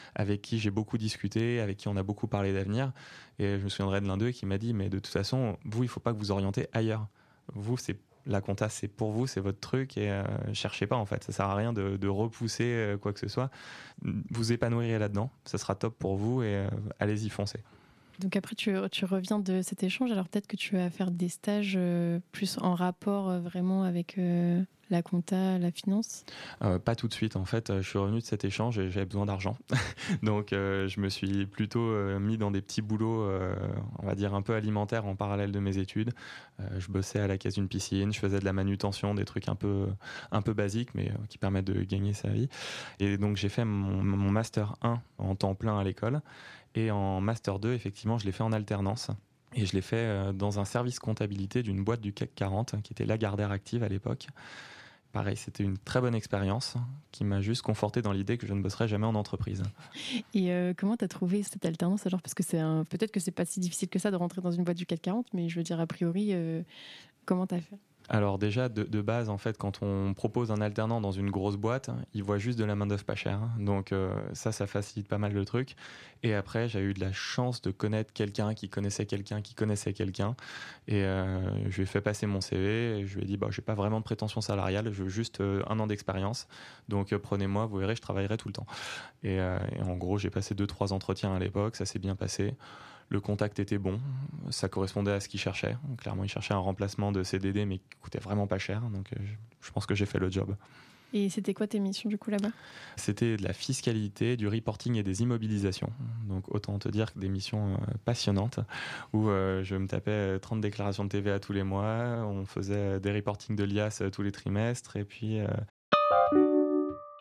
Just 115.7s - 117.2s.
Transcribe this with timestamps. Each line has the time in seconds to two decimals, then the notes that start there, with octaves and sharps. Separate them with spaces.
115.93 D5 D#6
116.11 C5 F5 G5
116.32 D4 F#4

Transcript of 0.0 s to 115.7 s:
avec qui j'ai beaucoup discuté, avec qui on a beaucoup parlé d'avenir. Et je me souviendrai de l'un d'eux qui m'a dit, mais de toute façon, vous, il faut pas que vous orientez ailleurs vous, c'est la compta, c'est pour vous, c'est votre truc et euh, cherchez pas en fait. Ça sert à rien de, repousser euh, quoi que ce soit. Vous épanouirez là-dedans, ça sera top pour vous et euh, allez-y foncez. Donc après, tu, reviens de cet échange, alors peut-être que tu vas faire des stages plus en rapport vraiment avec la compta, la finance euh, Pas tout de suite. En fait, je suis revenu de cet échange et j'avais besoin d'argent. Donc, euh, je me suis plutôt euh, mis dans des petits boulots, on va dire un peu alimentaires en parallèle de mes études. je bossais à la caisse d'une piscine, je faisais de la manutention, des trucs un peu, un peu basiques, mais qui permettent de gagner sa vie. Et donc, j'ai fait mon master 1 en temps plein à l'école. Et en master 2, effectivement, je l'ai fait en alternance. Et je l'ai fait dans un service comptabilité d'une boîte du CAC 40 qui était Lagardère Active à l'époque pareil, c'était une très bonne expérience qui m'a juste conforté dans l'idée que je ne bosserai jamais en entreprise. Et euh, comment tu as trouvé cette alternance alors? Parce que c'est peut-être que c'est pas si difficile que ça de rentrer dans une boîte du 440, mais je veux dire, a priori, euh, comment tu as fait? Alors déjà, de, base, en fait, quand on propose un alternant dans une grosse boîte, il voit juste de la main d'œuvre pas chère. Donc euh, ça, ça facilite pas mal le truc. Et après, j'ai eu de la chance de connaître quelqu'un qui connaissait quelqu'un qui connaissait quelqu'un. Et euh, je lui ai fait passer mon CV. Et je lui ai dit, bah, j'ai pas vraiment de prétention salariale, je veux juste euh, un an d'expérience. Donc prenez-moi, vous verrez, je travaillerai tout le temps. Et, et en gros, j'ai passé deux, trois entretiens à l'époque, ça s'est bien passé. Le contact était bon, ça correspondait à ce qu'il cherchait. Clairement, il cherchait un remplacement de CDD, mais qui coûtait vraiment pas cher. Donc, euh, je pense que j'ai fait le job. Et c'était quoi tes missions du coup là-bas? C'était de la fiscalité, du reporting et des immobilisations. Donc autant te dire que des missions euh, passionnantes où euh, je me tapais 30 déclarations de TVA tous les mois, on faisait des reportings de l'IAS tous les trimestres et puis